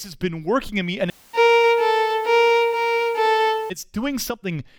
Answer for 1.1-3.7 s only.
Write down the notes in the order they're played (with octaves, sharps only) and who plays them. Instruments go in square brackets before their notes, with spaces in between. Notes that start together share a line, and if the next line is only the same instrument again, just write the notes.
[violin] A#4
A4
A#4
A#4
A4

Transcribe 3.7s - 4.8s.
it's doing something